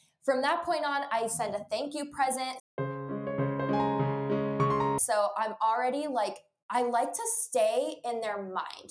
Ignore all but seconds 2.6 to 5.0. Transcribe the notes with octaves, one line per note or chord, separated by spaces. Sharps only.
C#3 C5
G#3 C#4
C#5
C#3 C5
C5
G#3 C#4 G#5
A#5
C#3
G#3 C#4
C#3 C#6
C6
A#5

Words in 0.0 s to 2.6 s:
From that point on, I send a thank you present.